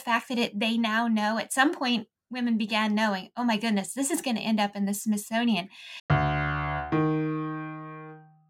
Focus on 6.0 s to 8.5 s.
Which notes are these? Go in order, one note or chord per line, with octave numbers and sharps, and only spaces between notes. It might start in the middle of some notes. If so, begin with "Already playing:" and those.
D2
D#3